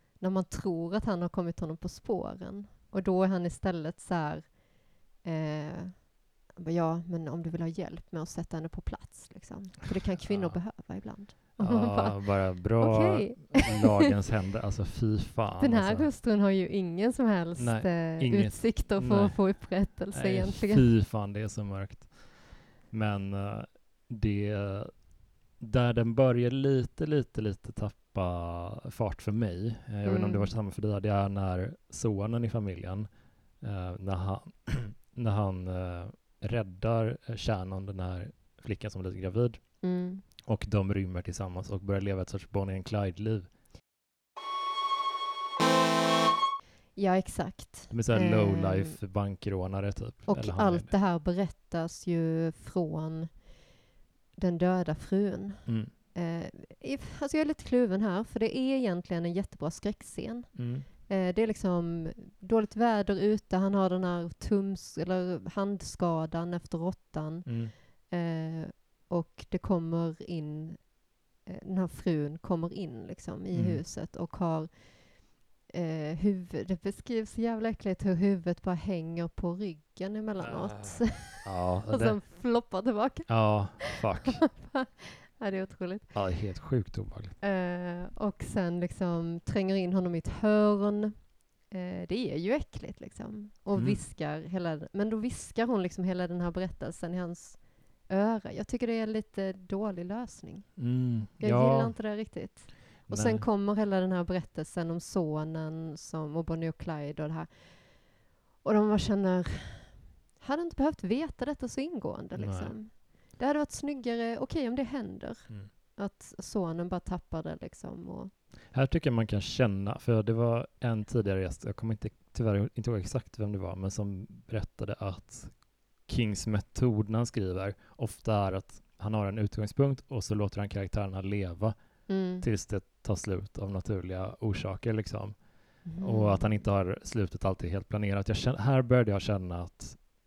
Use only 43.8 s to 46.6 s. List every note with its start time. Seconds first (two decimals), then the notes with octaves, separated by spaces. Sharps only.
44.39 C#6
45.60 E3 A3 C4 C5
46.06 C#6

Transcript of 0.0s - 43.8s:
När man tror att han har kommit honom på spåren. Och då är han istället så här, eh, ja, men om du vill ha hjälp med att sätta henne på plats, liksom. För det kan kvinnor ja. behöva ibland. Ja, bara bra okay. lagens händer. Alltså fy fan. Den här alltså. hustrun har ju ingen som helst nej, eh, för nej. att få upprättelse nej, egentligen. Fy fan, det är så mörkt. Men uh, det, där den börjar lite, lite, lite tappa fart för mig, eh, jag mm. vet inte om det var mm. samma för dig, det är när sonen i familjen, uh, när han när han uh, räddar Shannon, den här flickan som blir gravid. Mm. Och de rymmer tillsammans och börjar leva ett sorts Bonnie and Clyde-liv.